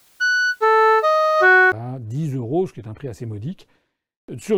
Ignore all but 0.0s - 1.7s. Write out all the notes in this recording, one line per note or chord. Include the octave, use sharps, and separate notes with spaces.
F#6
A4
D#5
F#4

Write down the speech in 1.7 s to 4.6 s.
à 10 euros, ce qui est un prix assez modique sur